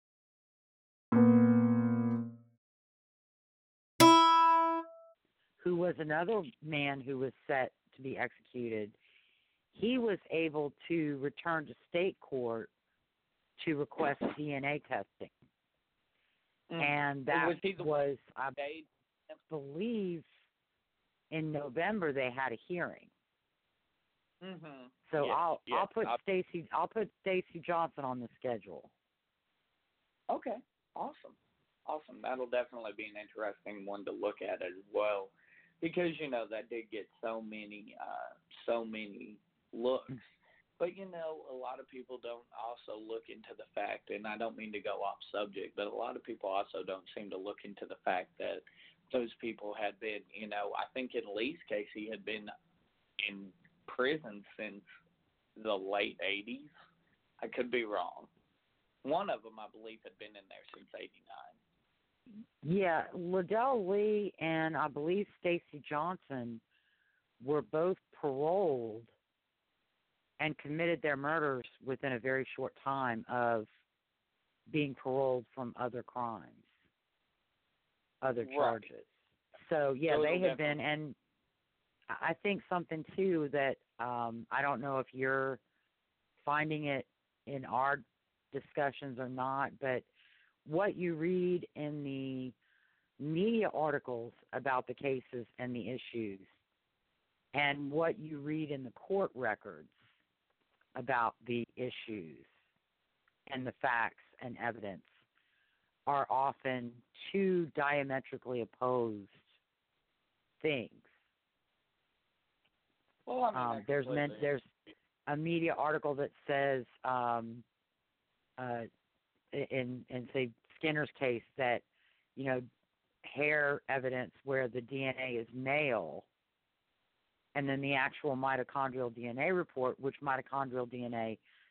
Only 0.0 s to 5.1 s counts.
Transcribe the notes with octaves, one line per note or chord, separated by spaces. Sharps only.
A#2 B3
E4